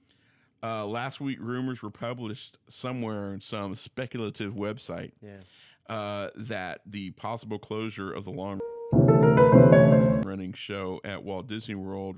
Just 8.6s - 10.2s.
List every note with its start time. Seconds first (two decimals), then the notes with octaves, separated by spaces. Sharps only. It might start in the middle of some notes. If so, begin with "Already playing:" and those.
Already playing: A#4
8.92 D2 C3 E3 A3 C#4
9.08 A4
9.23 A#4
9.37 B4
9.52 D2 C3 E3 A3 C#4 C5
9.72 C#5
9.92 C5